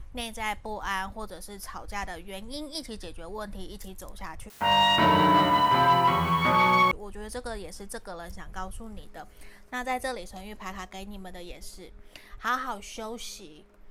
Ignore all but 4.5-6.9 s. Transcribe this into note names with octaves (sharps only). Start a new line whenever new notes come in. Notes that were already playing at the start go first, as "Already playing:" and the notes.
G1 A#5
G2 D#3 F#3 A3 B5
C#2
C3 F3
E2 C#6
B2 F#3